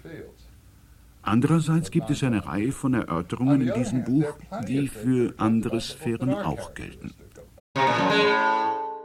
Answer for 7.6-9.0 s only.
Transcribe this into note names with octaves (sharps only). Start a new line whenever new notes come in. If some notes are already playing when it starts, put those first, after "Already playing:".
C3
A#2
F#2
G#3
A2